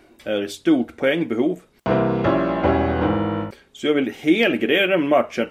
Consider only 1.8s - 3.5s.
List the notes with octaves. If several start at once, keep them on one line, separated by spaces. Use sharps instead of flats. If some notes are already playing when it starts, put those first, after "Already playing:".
C2 C3 E3 A#3
A#1 A#2 G3 C#4 E4
E1 E2 E3 G3 C#4
G#1 G#2 E3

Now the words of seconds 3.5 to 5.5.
Så jag vill helgardera den matchen.